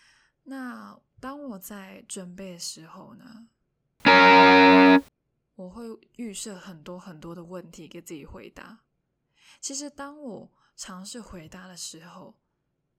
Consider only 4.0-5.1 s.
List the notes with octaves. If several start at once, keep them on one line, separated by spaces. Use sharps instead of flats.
C#4 A#4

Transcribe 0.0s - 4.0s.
那当我在准备的时候呢，